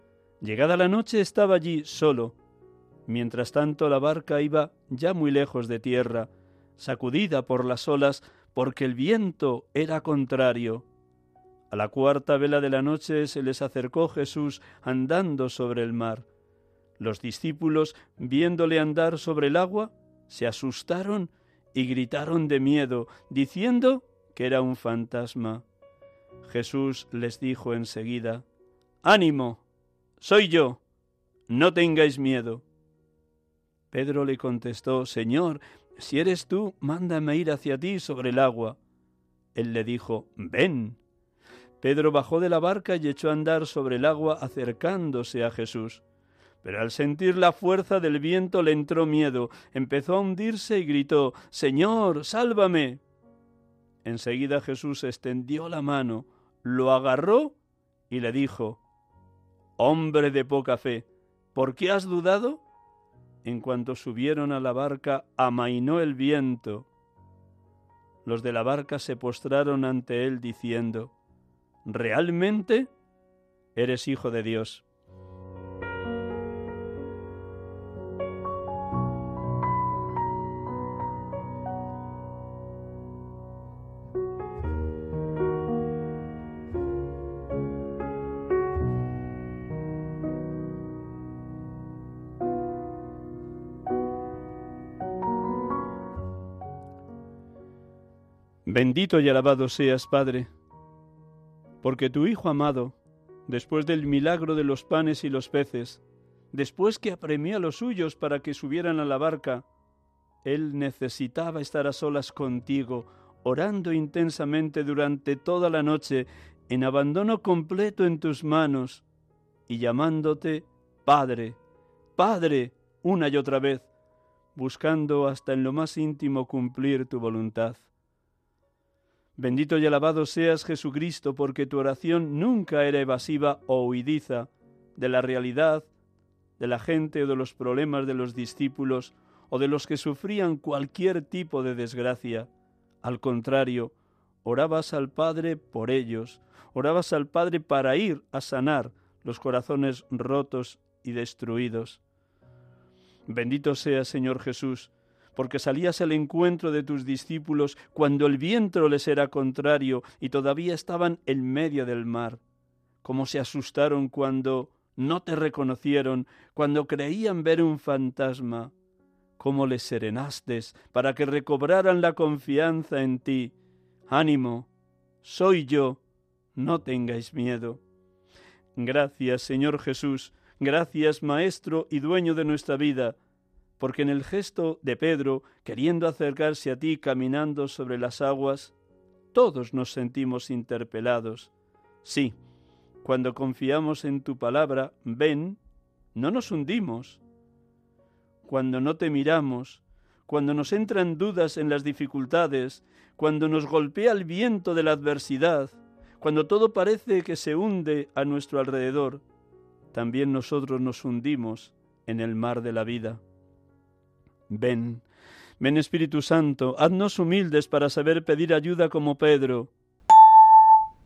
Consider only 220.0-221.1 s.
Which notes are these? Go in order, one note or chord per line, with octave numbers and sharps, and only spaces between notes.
A5